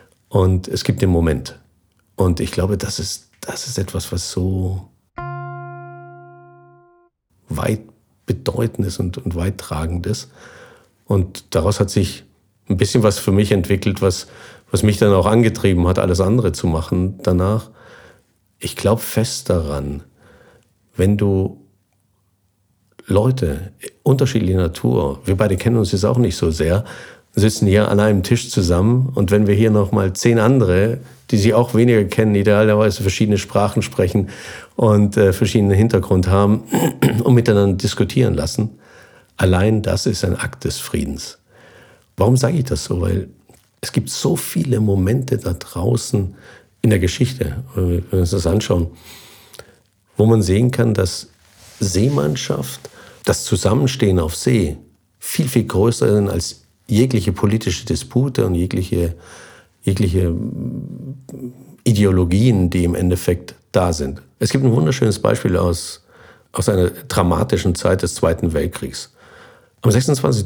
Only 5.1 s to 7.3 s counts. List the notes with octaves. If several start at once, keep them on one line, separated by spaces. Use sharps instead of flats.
C#3 F4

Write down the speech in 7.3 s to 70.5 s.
weit bedeutend ist und, und weit tragend ist. Und daraus hat sich ein bisschen was für mich entwickelt, was, was mich dann auch angetrieben hat, alles andere zu machen danach. Ich glaube fest daran, wenn du Leute unterschiedlicher Natur, wir beide kennen uns jetzt auch nicht so sehr, sitzen hier an einem Tisch zusammen und wenn wir hier noch mal zehn andere, die sie auch weniger kennen, idealerweise verschiedene Sprachen sprechen und äh, verschiedenen Hintergrund haben und miteinander diskutieren lassen, allein das ist ein Akt des Friedens. Warum sage ich das so? Weil es gibt so viele Momente da draußen in der Geschichte, wenn wir uns das anschauen. wo man sehen kann, dass Seemannschaft, das Zusammenstehen auf See viel, viel größer sind als jegliche politische Dispute und jegliche, jegliche Ideologien, die im Endeffekt da sind. Es gibt ein wunderschönes Beispiel aus, aus einer dramatischen Zeit des Zweiten Weltkriegs. Am 26.